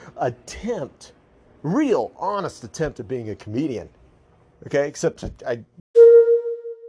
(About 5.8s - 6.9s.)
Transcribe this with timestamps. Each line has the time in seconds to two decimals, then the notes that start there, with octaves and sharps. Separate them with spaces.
5.96 A#4